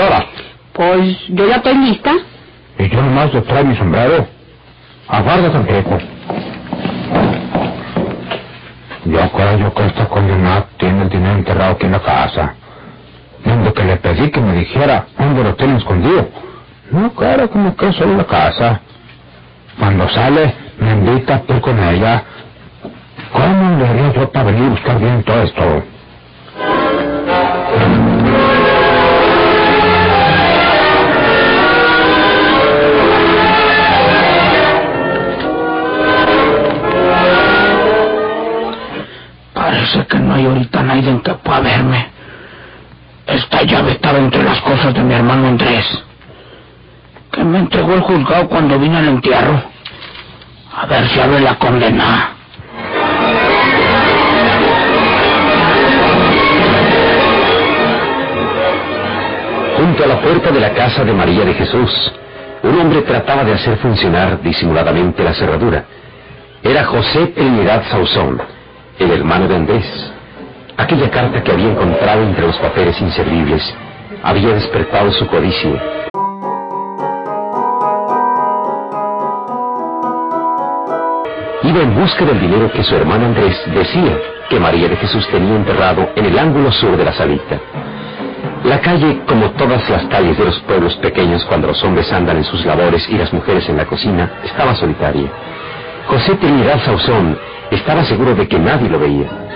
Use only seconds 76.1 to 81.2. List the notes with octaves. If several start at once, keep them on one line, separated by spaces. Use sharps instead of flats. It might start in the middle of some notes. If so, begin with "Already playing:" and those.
G3
C#4 G4 A#4
G3
C#4 G4 A#4
G#3
B3 G4 A#4
G#3
B3 G4 A#4
G#3
C#4 G4
G#3
C#4 G4
B3
E4 G4
B3
E4 G4
C#4
G4 B4 E5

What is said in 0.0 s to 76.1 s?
horas? Pues yo ya estoy lista. Y yo nomás le traigo mi sombrero. Aguarda tantito. Yo creo que esta condenada tiene el dinero enterrado aquí en la casa. Desde que le pedí que me dijera dónde lo tiene escondido. No quiero como que solo en la casa. Cuando sale, me invita a ir con ella. ¿Cómo le haría yo para venir a buscar bien todo esto? Parece que no hay ahorita nadie que pueda verme. Esta llave estaba entre las cosas de mi hermano Andrés, que me entregó el juzgado cuando vine al entierro. A ver si abre la condena. Junto a la puerta de la casa de María de Jesús, un hombre trataba de hacer funcionar disimuladamente la cerradura. Era José Trinidad Sauzón, el hermano de Andrés. Aquella carta que había encontrado entre los papeles inservibles había despertado su codicia.